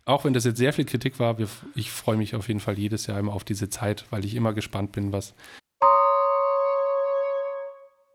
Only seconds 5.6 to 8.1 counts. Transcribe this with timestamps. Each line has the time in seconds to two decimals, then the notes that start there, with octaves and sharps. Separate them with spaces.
5.82 C#5 A#5 C6 D#6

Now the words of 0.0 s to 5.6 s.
auch wenn das jetzt sehr viel Kritik war, ich freue mich auf jeden Fall jedes Jahr immer auf diese Zeit, weil ich immer gespannt bin, was